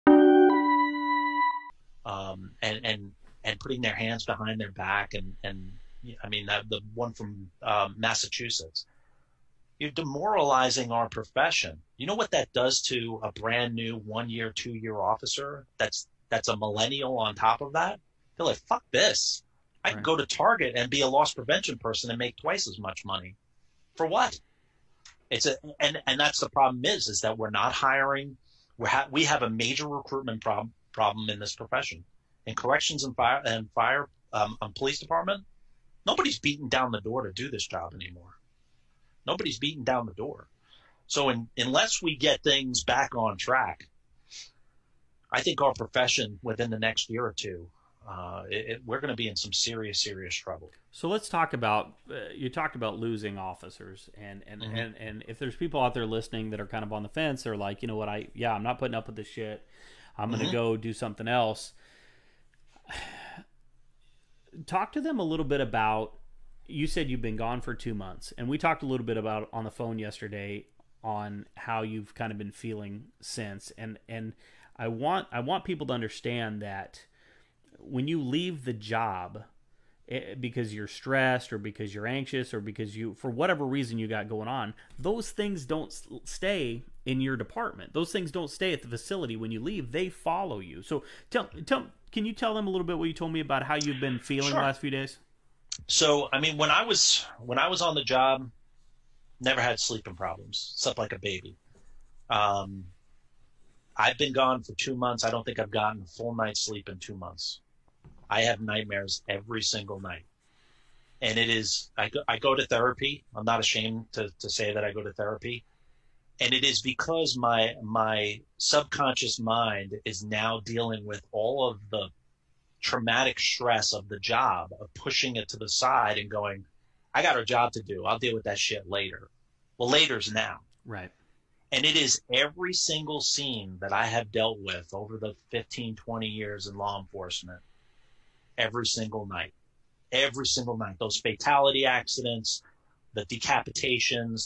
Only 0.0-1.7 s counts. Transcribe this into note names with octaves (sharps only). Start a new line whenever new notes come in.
D4 F#4 G5
B5